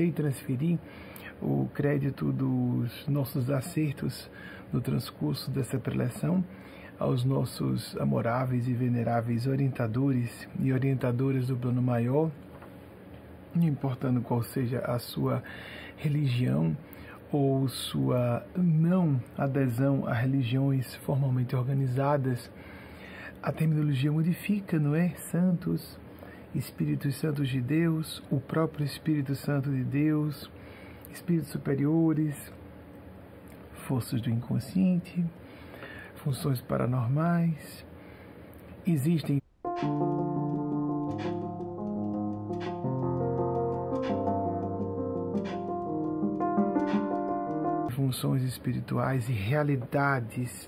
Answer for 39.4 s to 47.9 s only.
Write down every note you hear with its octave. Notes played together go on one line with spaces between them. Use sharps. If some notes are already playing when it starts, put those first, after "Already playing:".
F4
D3
F3
F3
D3
D3
D3
F4
G#2
F3
F3
F3
G#3
G#2
G#2
G#2
F3
F3
C3
F2
A#3
F3
A#3
A#3
C4
G2
G2
F3
G2
G2
C4
F3
G3
F4
F4
D#3
F4
G3
F4
G3
D4
G3
F4
F4
D#3
F4